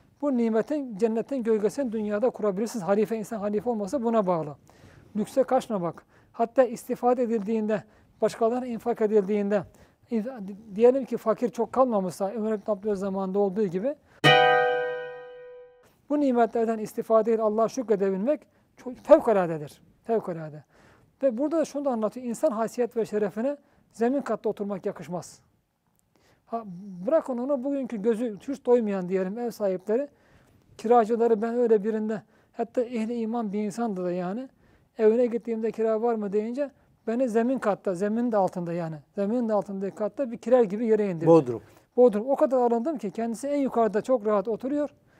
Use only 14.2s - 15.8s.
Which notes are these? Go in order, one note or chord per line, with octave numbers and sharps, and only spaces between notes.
B4 D#5 F#5 G5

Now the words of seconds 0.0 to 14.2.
bu nimetin, cennetin gölgesini dünyada kurabilirsiniz. Halife insan halife olması buna bağlı. Lükse kaçmamak. Hatta istifade edildiğinde, başkalarına infak edildiğinde, diyelim ki fakir çok kalmamışsa, Ömer İbn Abdülaziz zamanında olduğu gibi,